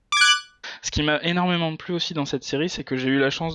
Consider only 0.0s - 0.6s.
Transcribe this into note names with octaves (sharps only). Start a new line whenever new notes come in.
D6 F#6 G#6